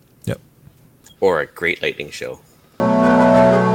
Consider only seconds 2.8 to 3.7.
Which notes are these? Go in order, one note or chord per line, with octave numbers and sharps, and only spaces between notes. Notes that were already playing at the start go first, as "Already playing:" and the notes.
Already playing: B2 F#3 A3
B4
B4
A4
G#4